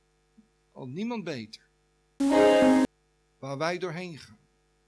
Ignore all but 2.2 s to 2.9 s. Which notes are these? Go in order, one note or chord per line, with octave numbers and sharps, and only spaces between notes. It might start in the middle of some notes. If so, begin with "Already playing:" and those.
Already playing: C#4
D#4 G#4 C5
C4